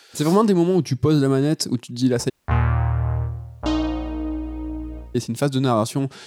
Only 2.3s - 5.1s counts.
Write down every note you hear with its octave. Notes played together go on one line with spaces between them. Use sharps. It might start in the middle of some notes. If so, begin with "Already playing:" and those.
D#2 A#2
A#1 D#4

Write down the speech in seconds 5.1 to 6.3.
y est, c'est une phase de narration,